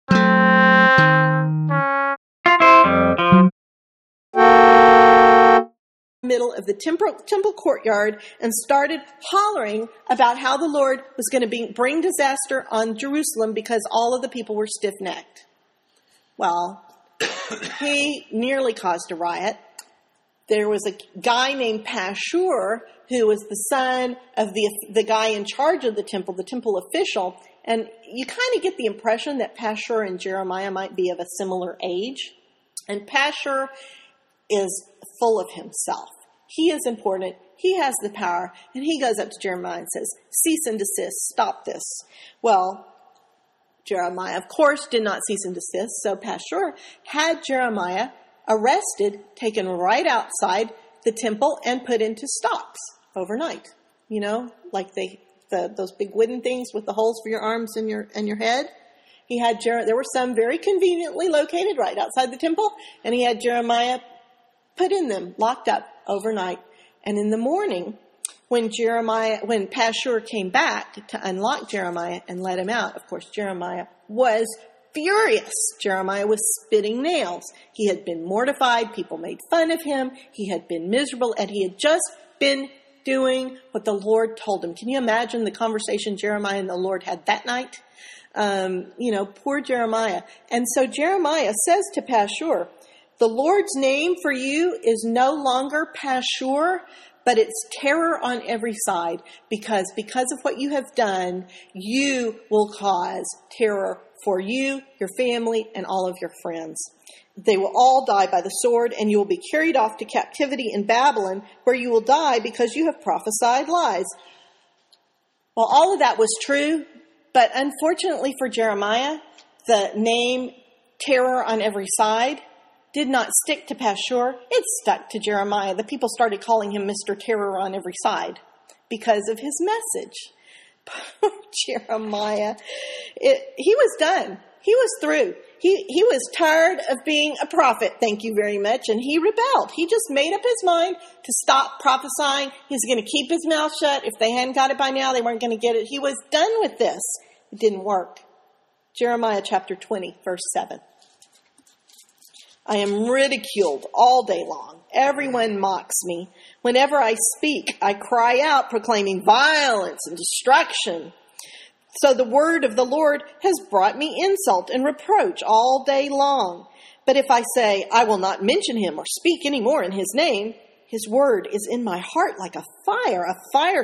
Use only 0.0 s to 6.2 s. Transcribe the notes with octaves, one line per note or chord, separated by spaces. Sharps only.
F#3 A3 C4
D#3
C#4
F4
E4 C5
F2 G3
F3
F#3
A#3 F#4 A4 G5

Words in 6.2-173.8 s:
middle of the temple, courtyard and started hollering about how the Lord was going to bring disaster on Jerusalem because all of the people were stiff necked. Well, he nearly caused a riot. There was a guy named Pashur who was the son of the, the guy in charge of the temple, the temple official, and you kind of get the impression that Pashur and Jeremiah might be of a similar age. And Pashur is full of himself. He is important. He has the power. And he goes up to Jeremiah and says, Cease and desist. Stop this. Well, Jeremiah, of course, did not cease and desist. So Pashur had Jeremiah arrested, taken right outside the temple, and put into stocks overnight. You know, like they the, those big wooden things with the holes for your arms and your and your head. He had Jer- there were some very conveniently located right outside the temple, and he had Jeremiah put in them, locked up overnight. And in the morning, when Jeremiah, when Pashur came back to unlock Jeremiah and let him out, of course, Jeremiah was furious. Jeremiah was spitting nails. He had been mortified. People made fun of him. He had been miserable, and he had just been doing what the Lord told him. Can you imagine the conversation Jeremiah and the Lord had that night? Um, you know, poor Jeremiah. And so Jeremiah says to Pashur, the Lord's name for you is no longer Pashur, but it's terror on every side because because of what you have done, you will cause terror for you, your family, and all of your friends. They will all die by the sword, and you will be carried off to captivity in Babylon, where you will die because you have prophesied lies. Well, all of that was true, but unfortunately for Jeremiah, the name terror on every side did not stick to Pashur. It stuck to Jeremiah. The people started calling him Mr. Terror on every side because of his message. Poor Jeremiah. It, he was done. He was through. He, he was tired of being a prophet, thank you very much, and he rebelled. He just made up his mind to stop prophesying. He's going to keep his mouth shut. If they hadn't got it by now, they weren't going to get it. He was done with this. It didn't work. Jeremiah chapter 20, verse 7. I am ridiculed all day long. Everyone mocks me. Whenever I speak, I cry out proclaiming violence and destruction. So the word of the Lord has brought me insult and reproach all day long. But if I say, I will not mention him or speak any more in his name, his word is in my heart like a fire, a fire